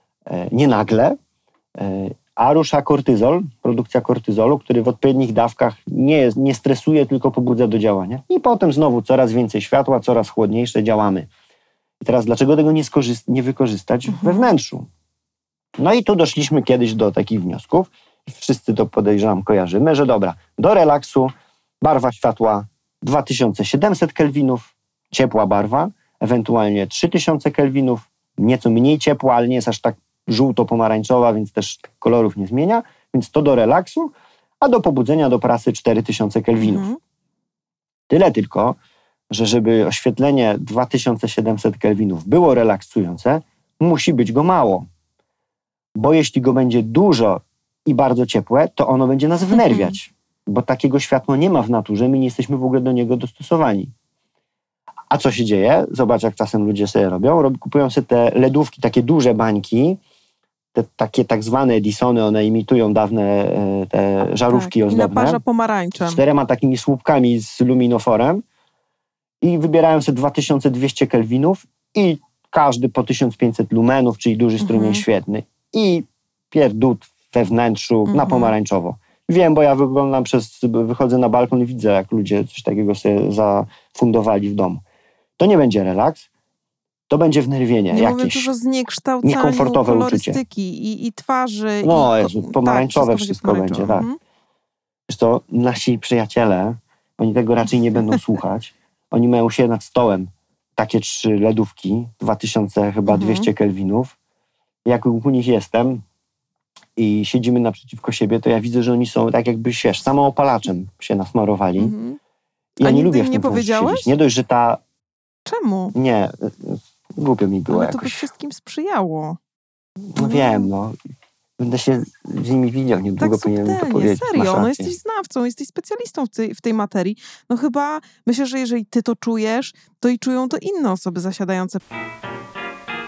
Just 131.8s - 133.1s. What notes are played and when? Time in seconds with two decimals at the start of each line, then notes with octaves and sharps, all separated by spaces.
131.91 A#2 G#3 E4
132.23 C2 A#2 G3 A#3 C#4
132.55 G3 A#3 C#4 F4
132.88 E3 A#3 F4 G#4